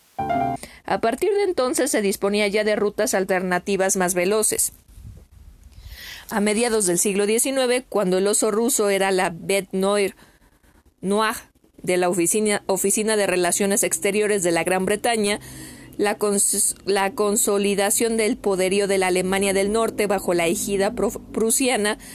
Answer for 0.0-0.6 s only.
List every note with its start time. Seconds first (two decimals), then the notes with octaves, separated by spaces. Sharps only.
0.19 D2 G5
0.29 C3 F5
0.40 G5